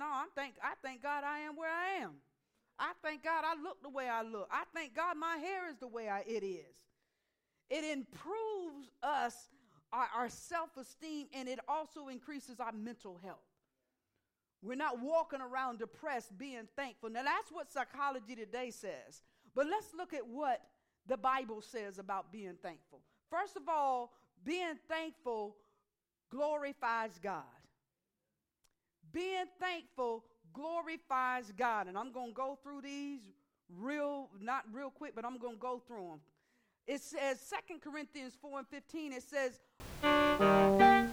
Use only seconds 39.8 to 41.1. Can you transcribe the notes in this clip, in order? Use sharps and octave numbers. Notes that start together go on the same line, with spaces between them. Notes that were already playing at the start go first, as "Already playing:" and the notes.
F#3 D4
D#2 D#3 G3
A#3 G4 G5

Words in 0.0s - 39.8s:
No, I'm thank I thank God I am where I am. I thank God I look the way I look. I thank God my hair is the way I, it is. It improves us our, our self-esteem and it also increases our mental health. We're not walking around depressed being thankful. Now that's what psychology today says. But let's look at what the Bible says about being thankful. First of all, being thankful glorifies God. Being thankful glorifies God. And I'm going to go through these real, not real quick, but I'm going to go through them. It says, Second Corinthians 4 and 15, it says,